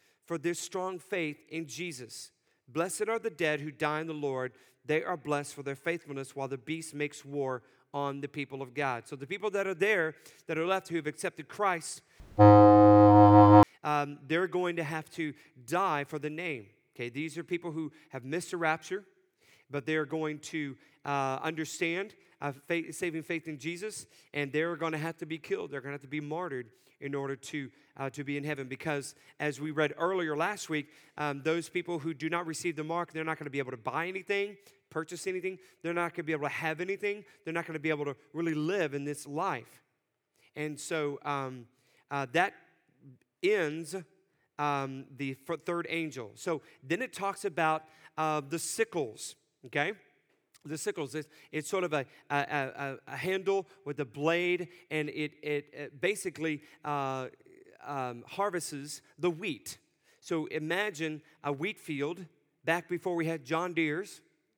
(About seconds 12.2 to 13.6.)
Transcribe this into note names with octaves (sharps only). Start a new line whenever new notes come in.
G#2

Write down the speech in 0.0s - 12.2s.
for their strong faith in Jesus. Blessed are the dead who die in the Lord. They are blessed for their faithfulness while the beast makes war on the people of God. So, the people that are there, that are left, who have accepted Christ,